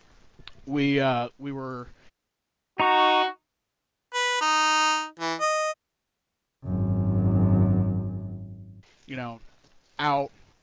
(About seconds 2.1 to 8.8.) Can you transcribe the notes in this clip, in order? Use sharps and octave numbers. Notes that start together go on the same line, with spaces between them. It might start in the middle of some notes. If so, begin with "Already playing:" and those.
D#4 F#4 A#5 C#6
B4
D#4
E3
D#5
G#1 F#2